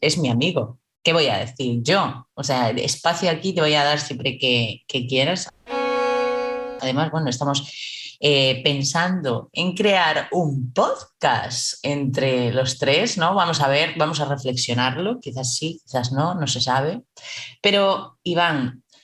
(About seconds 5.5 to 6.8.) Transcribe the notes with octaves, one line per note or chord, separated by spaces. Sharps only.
B3 C#4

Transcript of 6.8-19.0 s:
Además, bueno, estamos eh, pensando en crear un podcast entre los tres, ¿no? Vamos a ver, vamos a reflexionarlo. Quizás sí, quizás no, no se sabe. Pero, Iván,